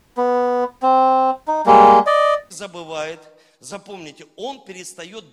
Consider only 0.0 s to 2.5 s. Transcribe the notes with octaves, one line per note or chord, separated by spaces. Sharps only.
B3
C4
D#4
G3 G#3 A#3
D5 D#5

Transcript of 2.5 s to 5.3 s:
забывает, запомните, он перестает